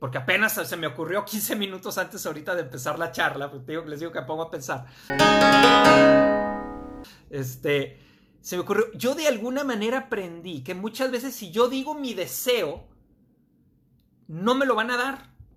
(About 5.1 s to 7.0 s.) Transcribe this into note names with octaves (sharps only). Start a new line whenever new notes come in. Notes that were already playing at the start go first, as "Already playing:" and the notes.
Already playing: C#3 F#4
G#3 D#4
C#4
G#3
B3
C#3 D#4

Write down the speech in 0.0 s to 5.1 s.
porque apenas se me ocurrió 15 minutos antes ahorita de empezar la charla, porque les digo que pongo a pensar,